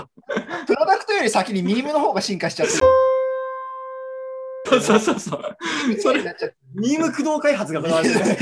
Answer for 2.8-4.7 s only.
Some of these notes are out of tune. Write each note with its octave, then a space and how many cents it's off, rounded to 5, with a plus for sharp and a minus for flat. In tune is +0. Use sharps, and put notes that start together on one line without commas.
C5 -5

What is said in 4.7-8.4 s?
そうそうそうそう。それミーム駆動開発が行われてる。